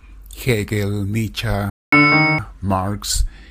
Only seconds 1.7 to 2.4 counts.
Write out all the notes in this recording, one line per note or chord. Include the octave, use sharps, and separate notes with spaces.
D3 C#7
D#3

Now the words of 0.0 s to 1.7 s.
Hegel, Nietzsche,